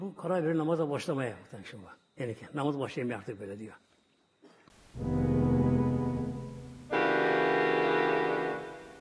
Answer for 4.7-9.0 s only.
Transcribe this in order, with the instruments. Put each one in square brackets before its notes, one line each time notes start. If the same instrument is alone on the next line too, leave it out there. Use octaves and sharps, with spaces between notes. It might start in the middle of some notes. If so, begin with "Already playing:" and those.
[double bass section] F1 D#2 G#3 B3
[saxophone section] C#3 E3 A#3 D4 F#4 G4